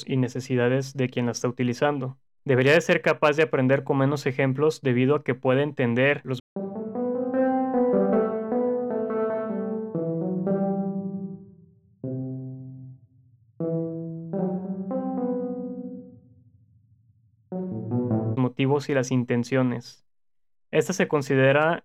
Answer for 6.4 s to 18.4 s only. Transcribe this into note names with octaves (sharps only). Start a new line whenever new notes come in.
G3
A3
B3
C4
C4
B3
G3
A3
B3
A3
A3
A3
G3
E3
F#3
G3
C3
E3
G3
F#3
G3
C4
B3
F#3
A2
B2
A2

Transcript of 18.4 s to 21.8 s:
motivos y las intenciones. Esta se considera